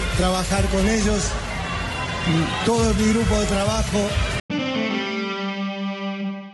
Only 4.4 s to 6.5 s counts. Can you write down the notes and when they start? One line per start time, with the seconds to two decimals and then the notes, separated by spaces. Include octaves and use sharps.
4.51 D4
4.59 C4
4.75 A3
4.90 G3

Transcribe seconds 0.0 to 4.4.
trabajar con ellos, todo mi grupo de trabajo